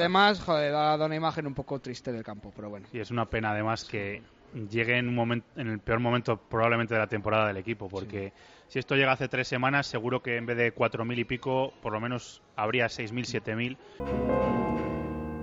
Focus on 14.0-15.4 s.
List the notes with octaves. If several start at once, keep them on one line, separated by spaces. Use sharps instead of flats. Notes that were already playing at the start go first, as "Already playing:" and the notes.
Already playing: C#2 B4
B2 G#3
C2 C5
A#2 F#3
D#2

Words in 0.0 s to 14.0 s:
además, joder, da, da una imagen un poco triste del campo. Pero bueno. Y es una pena además que llegue en, un momento, en el peor momento probablemente de la temporada del equipo, porque si esto llega hace tres semanas, seguro que en vez de 4.000 y pico, por lo menos habría 6.000, 7.000,